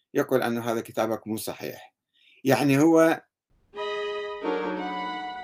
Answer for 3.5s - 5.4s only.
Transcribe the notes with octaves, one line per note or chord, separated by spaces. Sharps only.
G#4 D#5 B5
F#3 D4 D#4 A4 A#4
F#5 B5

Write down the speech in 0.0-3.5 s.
يقول أن هذا كتابك مو صحيح. يعني هو